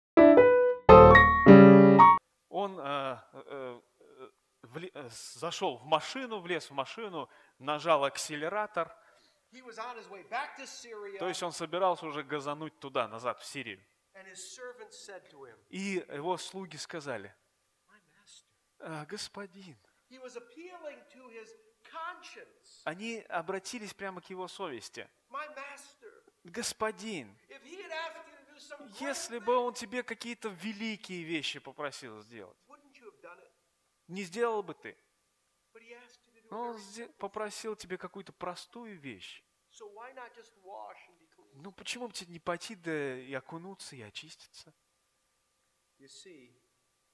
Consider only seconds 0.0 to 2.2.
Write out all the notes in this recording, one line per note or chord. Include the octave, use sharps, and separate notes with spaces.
D4 E4
B4
D#1 A4 C5 D#6
C#6 A#6
C#3 G3 C#4
A#5 C#6